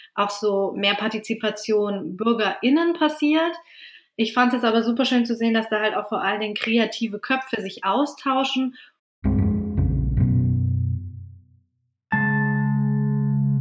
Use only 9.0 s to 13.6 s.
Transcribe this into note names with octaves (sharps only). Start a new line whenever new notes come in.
C2 G2 G#3 C4
F2 G#3
D#1 A#1 F2 C#3
F#2 B2
C#3 G#3 A5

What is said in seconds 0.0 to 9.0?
auch so mehr Partizipation BürgerInnen passiert. Ich fand es jetzt aber super schön zu sehen, dass da halt auch vor allen Dingen kreative Köpfe sich austauschen